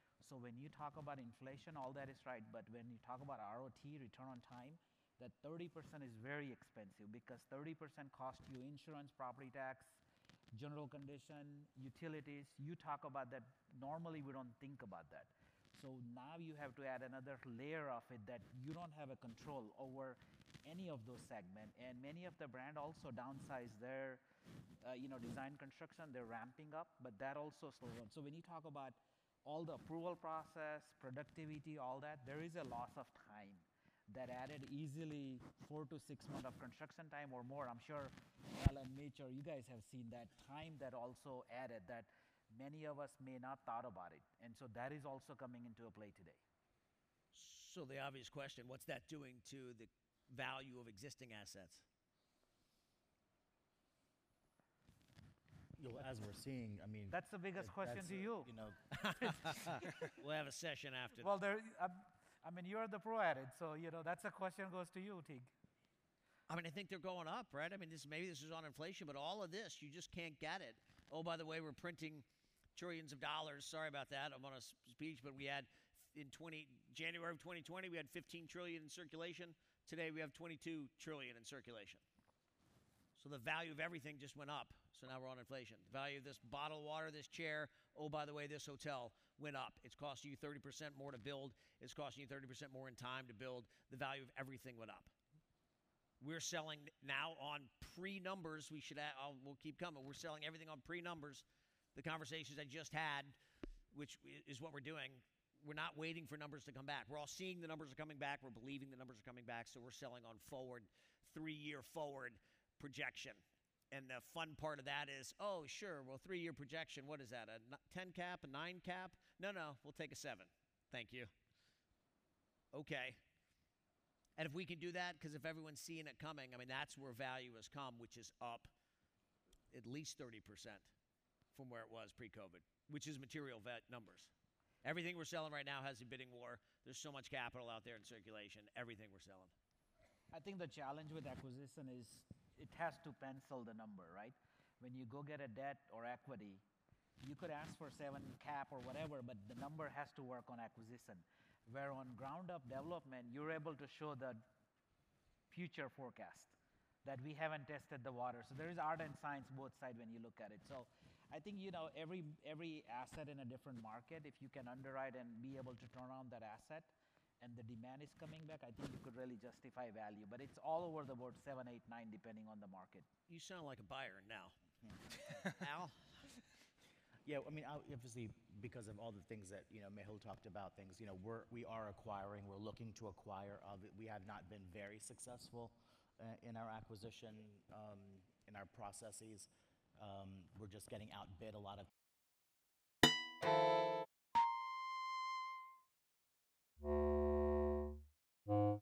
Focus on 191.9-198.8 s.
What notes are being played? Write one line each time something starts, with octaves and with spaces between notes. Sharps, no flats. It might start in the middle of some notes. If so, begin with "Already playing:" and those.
B5
D#3 F3 E4 F#4 A4
A#5 C6
D2
G#2